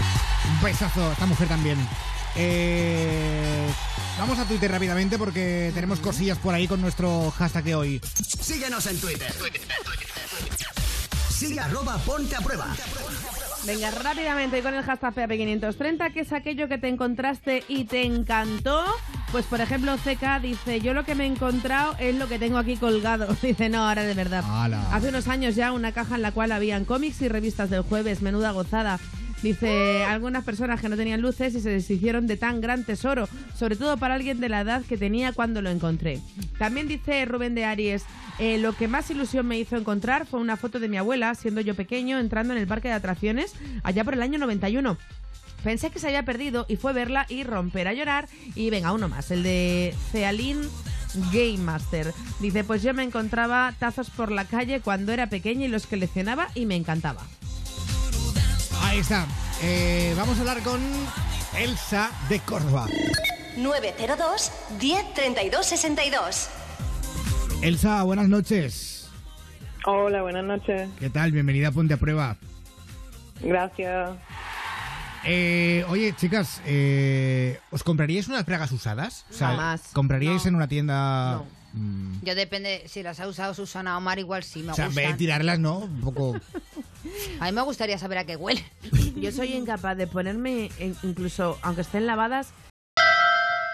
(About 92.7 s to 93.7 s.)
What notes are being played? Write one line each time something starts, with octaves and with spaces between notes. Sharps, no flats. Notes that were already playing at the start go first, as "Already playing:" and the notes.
E5 F5 G6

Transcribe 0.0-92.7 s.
Un besazo, esta mujer también. Eh, vamos a Twitter rápidamente porque tenemos cosillas por ahí con nuestro hashtag de hoy. Síguenos en Twitter. Sigue arroba ponte a prueba. Venga, rápidamente y con el hashtag PAP530, que es aquello que te encontraste y te encantó. Pues, por ejemplo, CK dice, yo lo que me he encontrado es lo que tengo aquí colgado. Dice, no, ahora de verdad. Hace unos años ya una caja en la cual habían cómics y revistas del jueves, menuda gozada. Dice, algunas personas que no tenían luces y se deshicieron de tan gran tesoro, sobre todo para alguien de la edad que tenía cuando lo encontré. También dice Rubén de Aries, eh, lo que más ilusión me hizo encontrar fue una foto de mi abuela, siendo yo pequeño, entrando en el parque de atracciones allá por el año 91. Pensé que se había perdido y fue verla y romper a llorar. Y venga, uno más, el de Cealin Game Master. Dice, pues yo me encontraba tazos por la calle cuando era pequeña y los coleccionaba y me encantaba. Ahí está. Eh, vamos a hablar con Elsa de Córdoba. 902 10 32 62. Elsa, buenas noches. Hola, buenas noches. ¿Qué tal? Bienvenida a Ponte a Prueba. Gracias. Eh, oye, chicas, eh, ¿os compraríais unas bragas usadas? O sea, Jamás. ¿Compraríais No. en una tienda...? No. Mm, Yo depende, si las ha usado Susana Omar, igual sí me o sea, en vez de gustan. tirarlas, ¿no? Un poco... A mí me gustaría saber a qué huele. Yo soy incapaz de ponerme, en- incluso aunque estén lavadas,